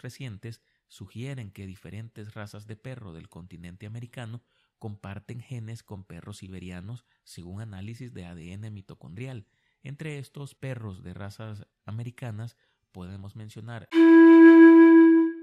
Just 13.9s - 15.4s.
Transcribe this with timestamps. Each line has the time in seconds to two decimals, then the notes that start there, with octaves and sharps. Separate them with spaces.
13.93 E4